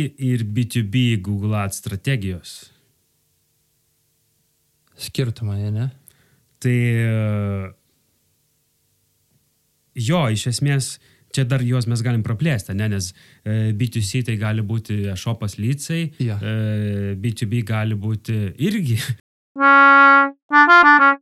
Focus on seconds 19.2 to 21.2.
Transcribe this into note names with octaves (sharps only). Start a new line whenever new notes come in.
C#4
D4
F4
D4
C#4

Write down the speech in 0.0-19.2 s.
ir B2B Google Ads strategijos. Skirtumai, ne? Tai jo, iš esmės, čia dar juos mes galim praplėsti, ne, nes e, B2C tai gali būti šopas lycai, ja. B2B e, gali būti irgi,